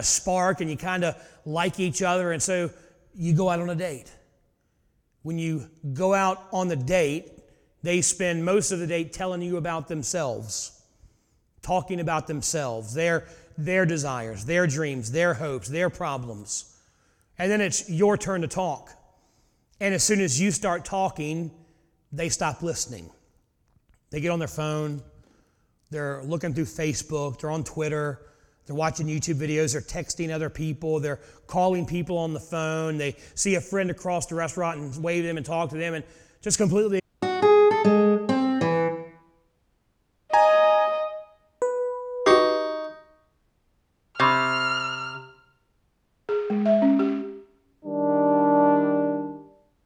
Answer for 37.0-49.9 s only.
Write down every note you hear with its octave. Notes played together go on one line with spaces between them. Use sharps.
F#4
G#4
A4
G#3
C4
E3
D#5 G#5 A#5
B4
D#4 F#4 G4 C#6
C3 B5 C#6 F6 G6
G#4
G#3
E5
C#4
G4
D#3 G3 D4